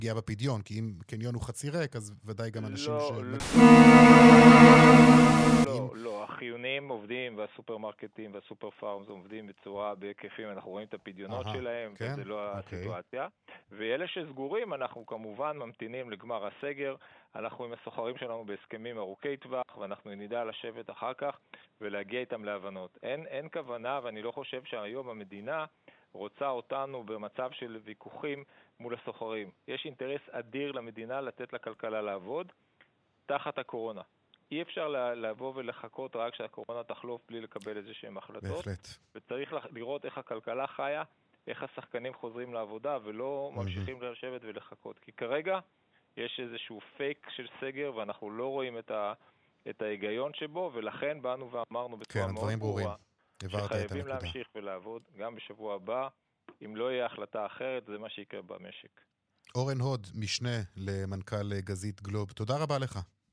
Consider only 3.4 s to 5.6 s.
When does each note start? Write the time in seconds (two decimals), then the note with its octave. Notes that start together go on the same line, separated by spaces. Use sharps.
3.54 D#3 A#3 B3